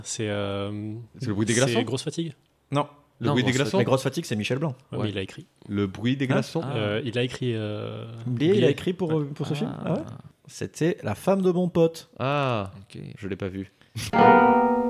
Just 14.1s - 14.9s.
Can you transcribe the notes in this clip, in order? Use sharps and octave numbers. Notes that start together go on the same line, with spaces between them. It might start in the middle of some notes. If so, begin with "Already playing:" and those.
A#3 B3 G4 A#4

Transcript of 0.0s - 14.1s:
C'est euh, C'est le bruit des glaçons? C'est grosse fatigue? Non. Le bruit des glaçons La grosse fatigue, c'est Michel Blanc. Ouais, mais il a écrit. Le bruit des glaçons Euh, il a écrit. Euh, Oublié, il a écrit pour, euh, pour ce film Ah ouais C'était La femme de mon pote. Ah, je l'ai pas vu.